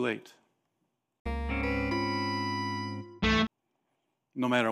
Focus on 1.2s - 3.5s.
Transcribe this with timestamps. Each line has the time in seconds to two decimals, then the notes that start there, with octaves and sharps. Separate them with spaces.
1.26 C#2 A#3
1.49 G#2 C4 C#4
1.63 B4
1.91 F4 B5
3.23 C2 G2 E3 A3